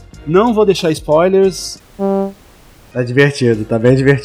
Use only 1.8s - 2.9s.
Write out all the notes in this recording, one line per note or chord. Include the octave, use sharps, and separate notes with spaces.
G3